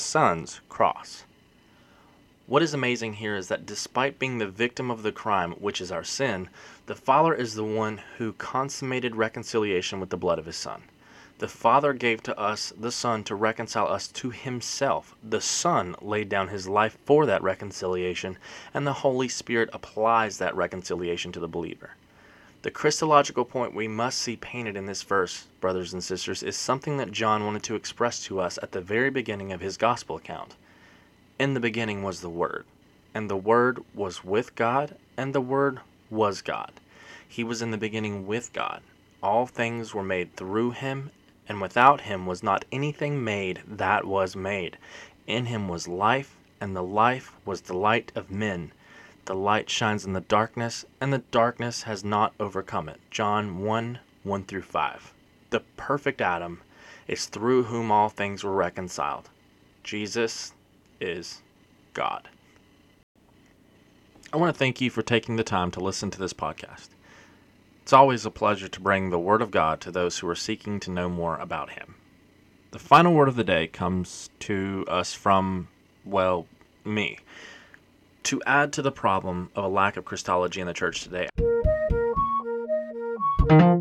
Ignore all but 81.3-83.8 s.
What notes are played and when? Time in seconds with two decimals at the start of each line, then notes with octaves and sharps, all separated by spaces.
81.38 A#3 A#4
81.64 A#3 D#5
81.90 A#3 A#4
82.16 A#3 C#6
82.42 A#4
82.67 D#5
82.93 A#4
83.18 C#6
83.28 A#2
83.39 C#3
83.45 D#3 A#4
83.59 F3